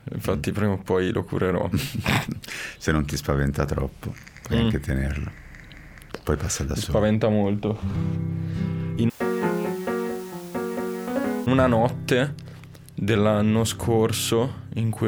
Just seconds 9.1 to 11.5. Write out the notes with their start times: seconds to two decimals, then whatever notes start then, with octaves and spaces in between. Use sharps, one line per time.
9.20 F#3 A#3
9.42 F3 G#3
9.65 F#3
9.87 F#3 A#3
10.09 F#3
10.32 F3
10.54 F#3 A#3
10.77 F#3 A#3
11.07 B3
11.16 C#4
11.24 G#3 B3